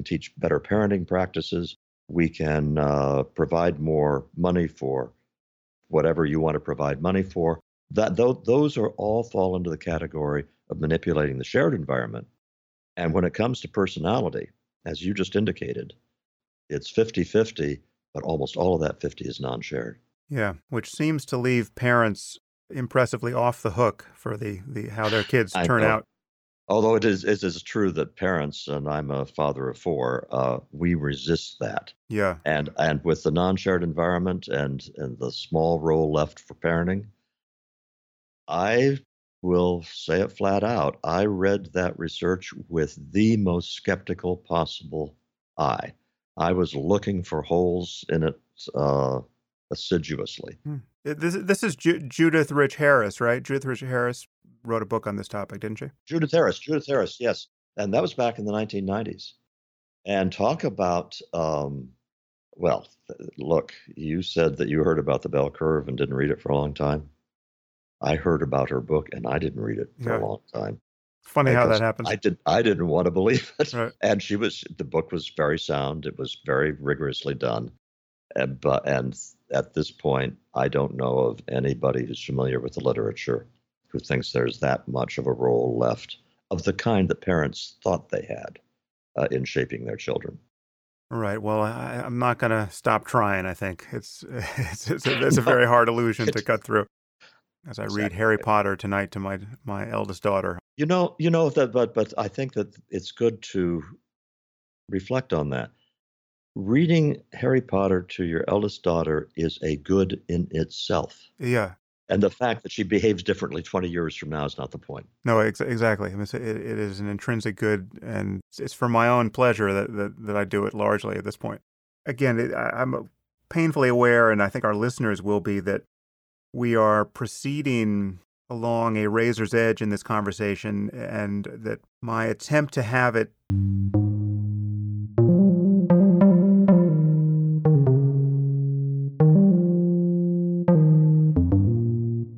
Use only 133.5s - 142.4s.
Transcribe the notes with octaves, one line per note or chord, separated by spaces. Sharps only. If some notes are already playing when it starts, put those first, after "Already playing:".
Already playing: G2
G#2
A#2
F3
G3
F3
G3
F3
F3
G3
F3
G3
F3
G3
G3
F3
D#3
D#3
C#3
C3
C#3
D#3
G3
F3
F3
D#3
F2
G2
A#2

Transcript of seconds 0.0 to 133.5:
teach better parenting practices, we can uh, provide more money for whatever you want to provide money for. That those are all fall into the category of manipulating the shared environment. And when it comes to personality, as you just indicated, it's 50 50, but almost all of that 50 is non shared. Yeah, which seems to leave parents impressively off the hook for the, the how their kids turn out although it is it is true that parents and I'm a father of four, uh, we resist that. Yeah. And and with the non-shared environment and and the small role left for parenting, I will say it flat out. I read that research with the most skeptical possible eye. I was looking for holes in it uh, assiduously. Hmm. This this is Ju- Judith Rich Harris, right? Judith Rich Harris wrote a book on this topic, didn't she? Judith Harris. Judith Harris. Yes, and that was back in the 1990s. And talk about, um, well, look, you said that you heard about the bell curve and didn't read it for a long time. I heard about her book and I didn't read it for yeah. a long time. It's funny how that happens. I did. I didn't want to believe it, right. and she was. The book was very sound. It was very rigorously done, and but and at this point, I don't know of anybody who's familiar with the literature who thinks there's that much of a role left of the kind that parents thought they had uh, in shaping their children. Right. Well, I, am not going to stop trying. I think it's it's, it's, a, it's a very hard illusion to cut through. As I exactly. read Harry Potter tonight to my my eldest daughter. You know, you know that, but but I think that it's good to reflect on that. Reading Harry Potter to your eldest daughter is a good in itself. Yeah and the fact that she behaves differently 20 years from now is not the point. No, ex- exactly. I mean, it, it is an intrinsic good, and it's for my own pleasure that, that, that I do it largely at this point. Again, it, I, I'm painfully aware, and I think our listeners will be, that we are proceeding along a razor's edge in this conversation, and that my attempt to have it